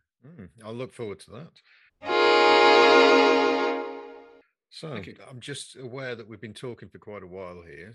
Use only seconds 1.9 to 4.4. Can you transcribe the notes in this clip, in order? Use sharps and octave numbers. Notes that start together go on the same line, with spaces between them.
C#4 D#4 F4 G#4 A#4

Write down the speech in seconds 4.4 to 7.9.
So I'm just aware that we've been talking for quite a while here.